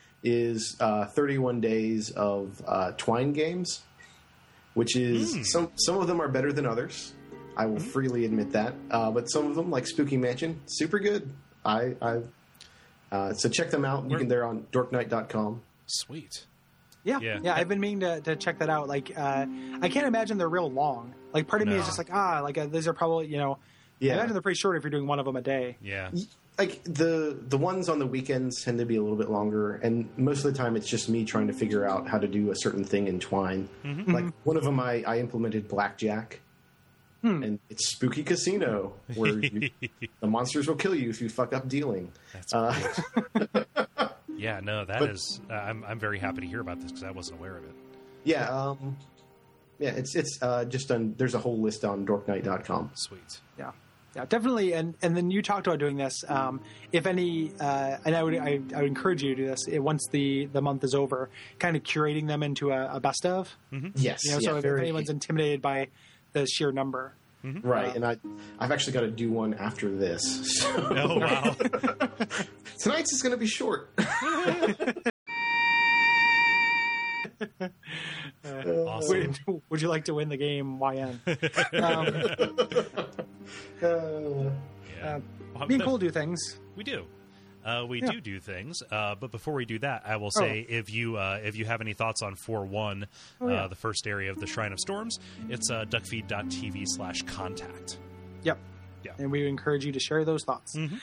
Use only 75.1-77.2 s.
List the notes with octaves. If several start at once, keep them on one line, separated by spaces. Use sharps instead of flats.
A#5 D7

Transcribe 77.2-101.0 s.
awesome. would, would you like to win the game? YN. Um, uh, Yeah. Well, me and Kole do things. We do. Uh, we Yeah. do do things, uh, but before we do that, I will say if you uh, if you have any thoughts on four one, Oh, yeah. uh, the first area of the Shrine of Storms, it's uh, duckfeed.tv slash contact. Yep. Yeah. And we encourage you to share those thoughts